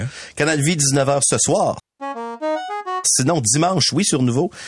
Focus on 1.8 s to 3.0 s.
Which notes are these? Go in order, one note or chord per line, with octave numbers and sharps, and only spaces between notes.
C#4
A#3
D#4
F#5
G#4
F#4